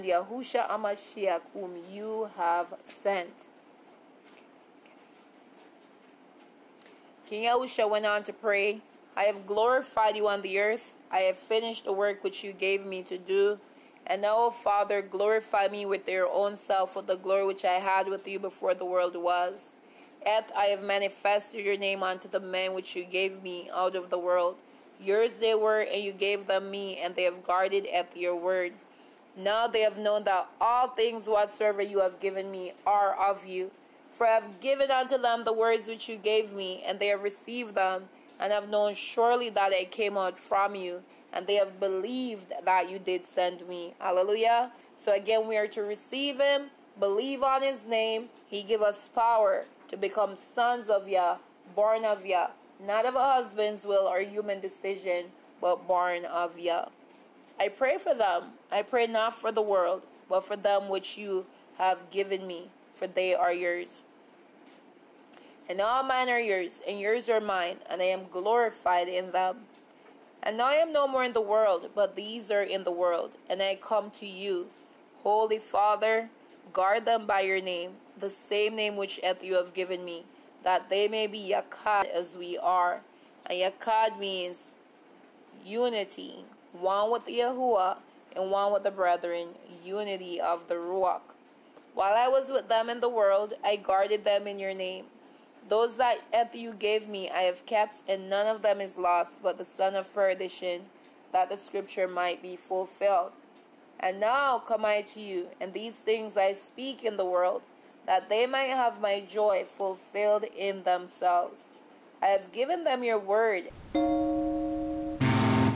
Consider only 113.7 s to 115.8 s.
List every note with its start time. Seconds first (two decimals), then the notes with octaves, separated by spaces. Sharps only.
113.95 D#4 C#5 F5
115.21 A2 C3